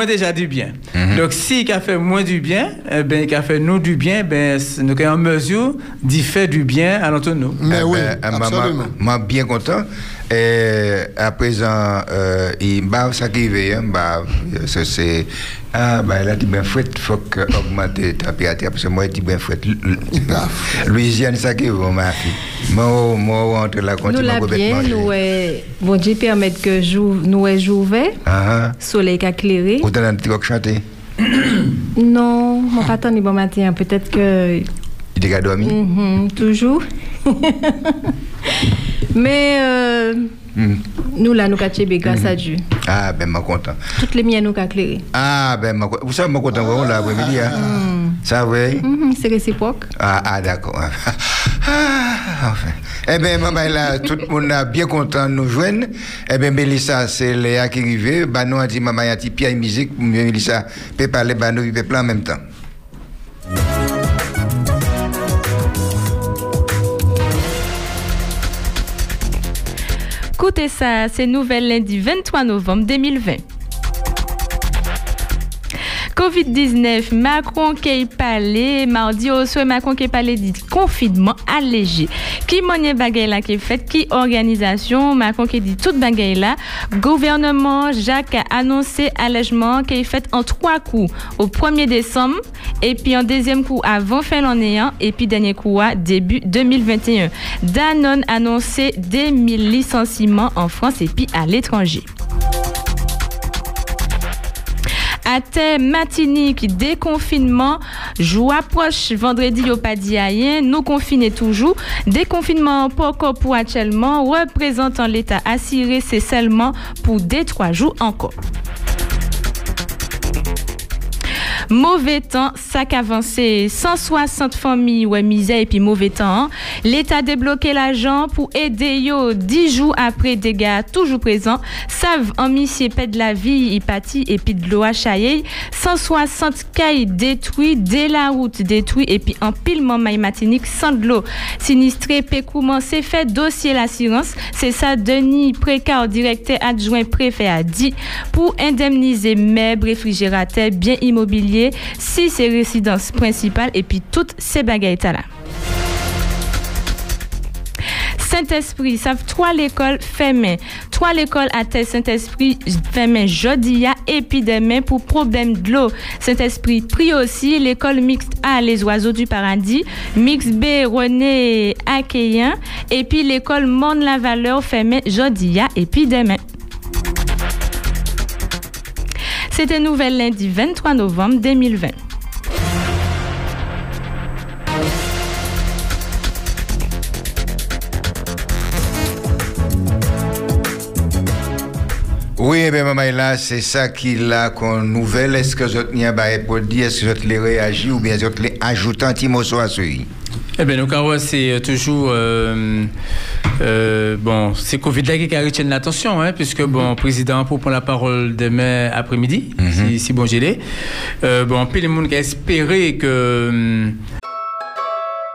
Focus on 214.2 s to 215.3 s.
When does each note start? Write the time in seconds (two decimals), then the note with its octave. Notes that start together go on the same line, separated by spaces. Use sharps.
214.23 E5 C#6
214.61 G#5
214.76 C#5 D5 E5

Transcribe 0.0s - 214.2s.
déjà du bien. Donc, si il a fait moins du bien, eh ben, il a fait nous du bien, ben, nous sommes en mesure d'y faire du bien à l'entre nous. Mais Eh oui, ben, euh, moi- absolument. Moi, bien content. Et à présent, euh, il m'a ça qui vient, bah, c'est. Ah, bah, là, tu bien fait, il faut que augmenter ta piraterie, parce que moi, tu bien fait. Louisiane, ça qui va, ma fille. Moi, moi, entre là, Nous continue la bien, nous est, bon Dieu permet que jou, nous est jouvet, Ah, soleil qui a clairé. ou t'as un petit chanté? Non, mon pas ni bon matin, peut-être que Il t'a dormi? Mhm, toujours. Mais euh, Hmm. nous là nous cachébé grâce à Dieu. Ah, ben, moi, content. Toutes les miennes nous qu'a clairé. Ah, ben, vous savez, moi, content, vraiment, là, après-midi, hein. Ça, oui. C'est réciproque. Ah, ah d'accord. Ah, enfin. Eh bien, maman, là, tout le monde est bien content de nous joindre. Eh bien, Mélissa, c'est Léa qui arrive. Bah, nous, on dit, maman, il y a un petit pied musique. Mélissa? Peut parler, bah, nous, il peut en même temps. Écoutez ça, c'est nouvelle lundi 23 novembre 2020. Covid-19, Macron qui parlé, mardi au soir, Macron qui parlé du confinement allégé. Qui monnaie bagaille là qui est fait, qui organisation, Macron qui dit toute bagaille là. Gouvernement, Jacques a annoncé allègement qui est fait en trois coups. Au 1er décembre, et puis en deuxième coup avant fin l'année, et puis dernier coup à début 2021. Danone annoncé des 1000 licenciements en France et puis à l'étranger. À terre, Matinique, déconfinement. Joue approche vendredi au rien. Nous confinés toujours. Déconfinement encore pour actuellement. Représentant l'État assuré, c'est seulement pour deux, trois jours encore. Mauvais temps, sac avancé, 160 familles, ouais, misère et puis mauvais temps. hein. L'État débloqué l'argent pour aider yo 10 jours après dégâts toujours présents. Savent en missier de la vie, hypatie et puis de l'eau à chailler. 160 cailles détruits, dès la route détruit et puis en pilement maille matinique sans de l'eau. Sinistré, pécouement, c'est fait dossier l'assurance. C'est ça, Denis Précar, directeur adjoint préfet a dit pour indemniser meubles, réfrigérateurs, biens immobiliers, si c'est résidence principale et puis toutes ces bagailles là. Saint-Esprit, savent trois l'école fermée. Trois l'école à tête Saint-Esprit jeudi et puis demain pour problème de l'eau. Saint-Esprit prie aussi l'école mixte A les oiseaux du paradis, mix B René Akeyen et puis l'école Monde la valeur fermée jeudi et puis demain. C'était nouvelle lundi 23 novembre 2020. Oui, eh bien, maman, là, c'est ça qu'il a comme nouvelle. Est-ce que je tiens à pour dire, est-ce que je les réagis ou bien je les ajoute un petit mot la suite? Eh bien, Kawa, c'est euh, toujours. euh, euh, bon, c'est Covid-là qui retient l'attention, hein, puisque, bon, le président pour prendre la parole demain après-midi, si, si bon, j'ai l'ai. Euh, bon, puis le monde qui a espéré que,